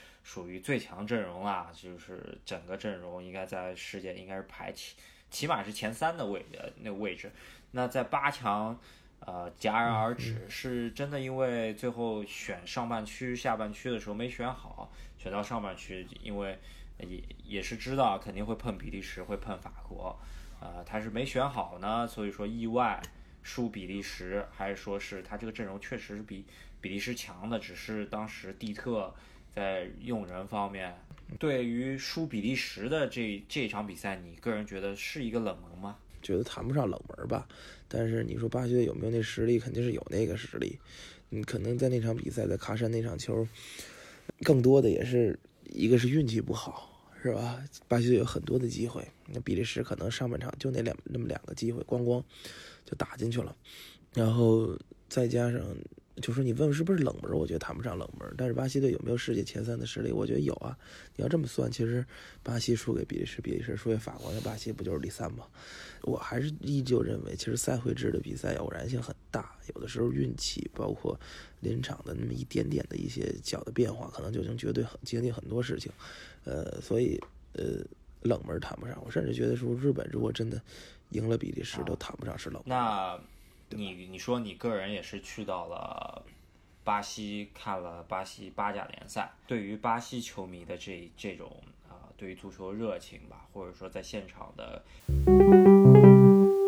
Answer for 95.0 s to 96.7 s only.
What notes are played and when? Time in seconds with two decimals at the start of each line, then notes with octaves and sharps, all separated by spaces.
95.09 C#2
95.27 G3 F#4
95.40 G4
95.47 G3
95.52 F#4
95.66 G3 G4
95.85 C3
95.95 G#4
96.03 G3 G4